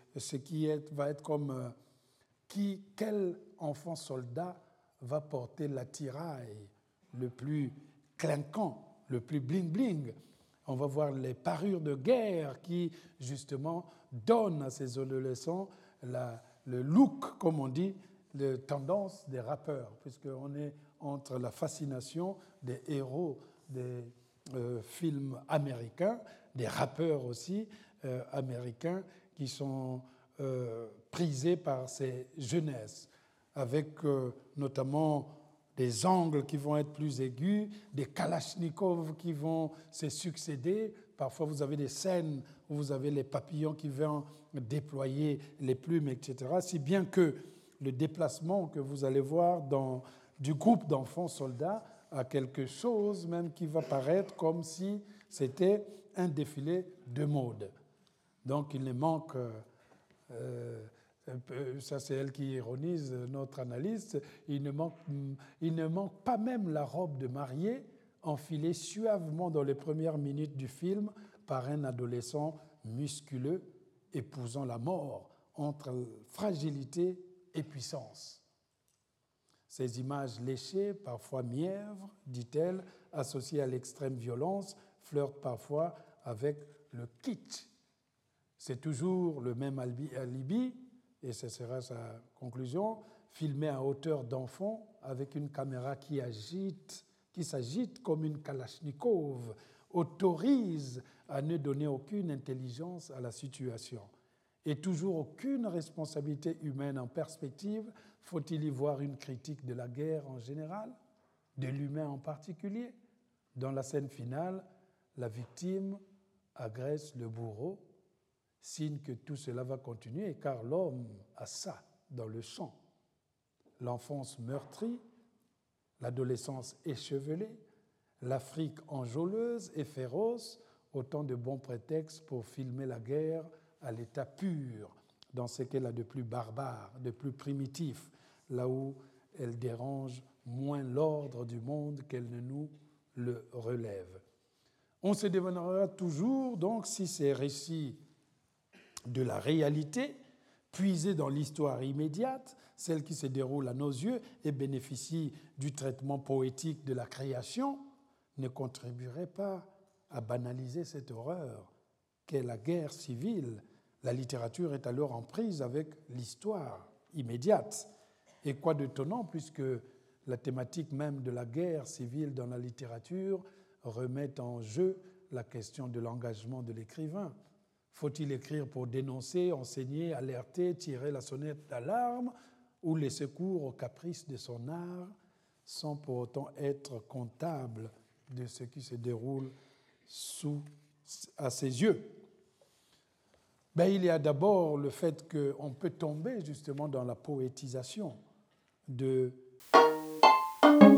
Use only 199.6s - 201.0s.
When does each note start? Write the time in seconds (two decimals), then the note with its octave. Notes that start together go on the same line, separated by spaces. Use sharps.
199.74 D#3 A#4
200.23 A5 C6
200.63 D4
200.81 G#3 C#4 C#5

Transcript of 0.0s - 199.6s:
ce qui est, va être comme euh, qui, quel enfant soldat va porter l'attirail le plus clinquant, le plus bling-bling On va voir les parures de guerre qui, justement, donnent à ces adolescents le look, comme on dit, les tendances des rappeurs, puisqu'on est entre la fascination des héros des euh, films américains, des rappeurs aussi euh, américains qui sont euh, prisés par ces jeunesses, avec notamment des angles qui vont être plus aigus, des kalachnikovs qui vont se succéder. Parfois, vous avez des scènes où vous avez les papillons qui vont déployer les plumes, etc. Si bien que le déplacement que vous allez voir dans, du groupe d'enfants soldats a quelque chose même qui va paraître comme si c'était un défilé de mode. Donc il ne manque, euh, ça c'est elle qui ironise notre analyste, il ne, manque, il ne manque pas même la robe de mariée enfilée suavement dans les premières minutes du film par un adolescent musculeux épousant la mort entre fragilité et puissance. Ces images léchées, parfois mièvres, dit-elle, associées à l'extrême violence, flirtent parfois avec le kitsch. C'est toujours le même alibi, et ce sera sa conclusion, filmé à hauteur d'enfant avec une caméra qui agite, qui s'agite comme une kalachnikov, autorise à ne donner aucune intelligence à la situation. Et toujours aucune responsabilité humaine en perspective, faut-il y voir une critique de la guerre en général, de l'humain en particulier? Dans la scène finale, la victime agresse le bourreau, signe que tout cela va continuer, car l'homme a ça dans le sang. L'enfance meurtrie, l'adolescence échevelée, l'Afrique enjôleuse et féroce, autant de bons prétextes pour filmer la guerre à l'état pur, dans ce qu'elle a de plus barbare, de plus primitif, là où elle dérange moins l'ordre du monde qu'elle ne nous le relève. On se demandera toujours donc si ces récits de la réalité, puisés dans l'histoire immédiate, celle qui se déroule à nos yeux et bénéficie du traitement poétique de la création, ne contribueraient pas à banaliser cette horreur qu'est la guerre civile, la littérature est alors en prise avec l'histoire immédiate. Et quoi d'étonnant, puisque la thématique même de la guerre civile dans la littérature remet en jeu la question de l'engagement de l'écrivain. Faut-il écrire pour dénoncer, enseigner, alerter, tirer la sonnette d'alarme ou les secours aux caprices de son art sans pour autant être comptable de ce qui se déroule sous, à ses yeux? Ben, Il y a d'abord le fait qu'on peut tomber justement dans la poétisation de